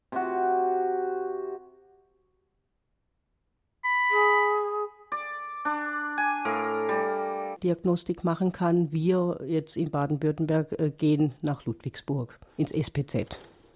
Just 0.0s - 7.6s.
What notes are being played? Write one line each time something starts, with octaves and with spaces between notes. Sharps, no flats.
C3 F#4
B5
G#4
D5
D4
G#5
A2 A#4 F5
G3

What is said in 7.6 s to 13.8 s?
Diagnostik machen kann. Wir jetzt in Baden-Württemberg äh, gehen nach Ludwigsburg ins SPZ.